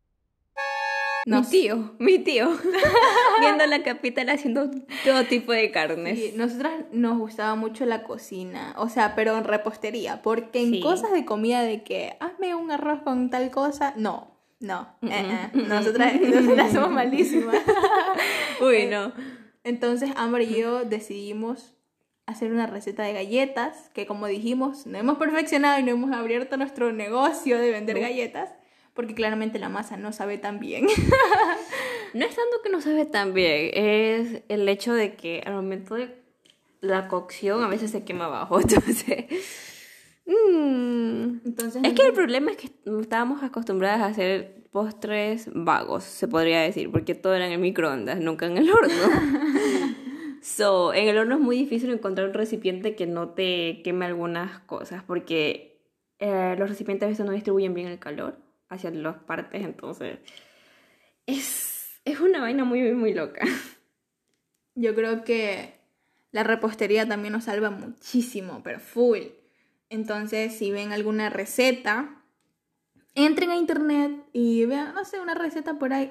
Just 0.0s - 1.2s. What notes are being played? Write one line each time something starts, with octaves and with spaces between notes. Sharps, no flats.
C#5 G#5 A5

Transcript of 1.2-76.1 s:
No mi tío, mi tío. Viendo la capital haciendo todo tipo de carnes. Nosotras nos gustaba mucho la cocina, o sea, pero en repostería, porque en Sí. cosas de comida de que hazme un arroz con tal cosa, no, no, eh, eh, nosotras, nosotras somos malísimas. Uy, no. Entonces Amber y yo decidimos hacer una receta de galletas, que como dijimos, no hemos perfeccionado y no hemos abierto nuestro negocio de vender galletas, porque claramente la masa no sabe tan bien. No es tanto que no sabe tan bien, es el hecho de que al momento de la cocción a veces se quema abajo, entonces... mm, Entonces, Es que el problema es que estábamos acostumbradas a hacer postres vagos, se podría decir, porque todo era en el microondas, nunca en el horno. so, en el horno es muy difícil encontrar un recipiente que no te queme algunas cosas, porque eh, los recipientes a veces no distribuyen bien el calor hacia las partes, entonces es, es una vaina muy, muy, muy loca. Yo creo que la repostería también nos salva muchísimo, pero full. Entonces, si ven alguna receta, entren a internet y vean, no sé, una receta por ahí.